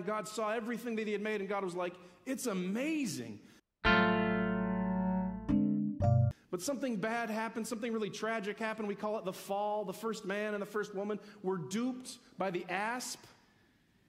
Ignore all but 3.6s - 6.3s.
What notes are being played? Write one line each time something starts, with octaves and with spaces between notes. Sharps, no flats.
A1 F#3 G3 A3 F4
D3 G#3 C4 D4
D2 G2 B2 D5 F5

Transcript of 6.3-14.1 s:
But something bad happened, something really tragic happened. We call it the fall. The first man and the first woman were duped by the asp,